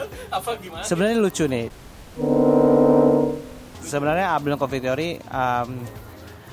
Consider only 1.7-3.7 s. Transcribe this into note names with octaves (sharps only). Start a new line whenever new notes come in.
D3 B3 C4 D#4 A#4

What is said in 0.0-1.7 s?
apa gimana? sebenarnya lucu nih.